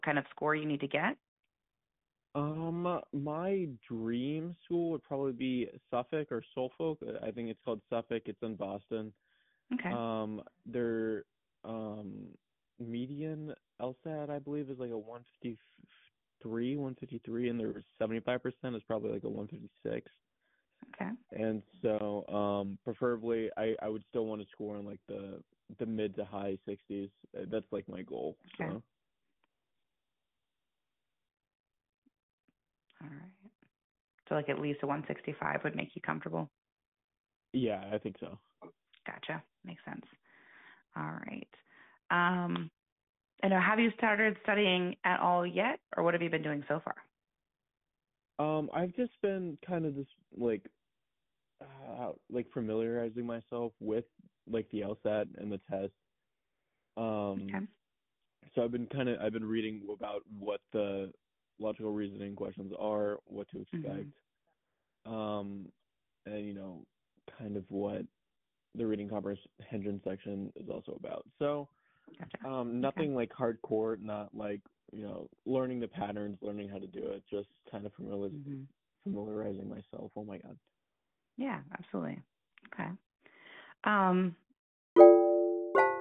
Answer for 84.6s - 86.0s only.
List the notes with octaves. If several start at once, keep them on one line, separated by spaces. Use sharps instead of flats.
F4 A4 D5 G5
G4 C5 F5 A5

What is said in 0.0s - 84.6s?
kind of score you need to get? Um my dream school would probably be Suffolk or Suffolk. I think it's called Suffolk. It's in Boston. Okay. Um their um median LSAT I believe is like a 153, 153 and their 75% is probably like a 156. okay. And so um preferably I I would still want to score in like the the mid to high 60s. Uh, That's like my goal. Okay. So All right. So like at least a 165 would make you comfortable. yeah, I think so. Gotcha. Makes sense. All right. Um and have you started studying at all yet or what have you been doing so far? Um, I've just been kind of just like, uh, like familiarizing myself with like the LSAT and the test. Um, Okay. so I've been kind of I've been reading about what the logical reasoning questions are, what to expect, um, and you know, kind of what the reading comprehension section is also about. So, Gotcha. um, nothing like hardcore, not like you know, learning the patterns, learning how to do it, just kind of familiar, hmm familiarizing myself. Oh my god. Yeah, absolutely. Okay. Um,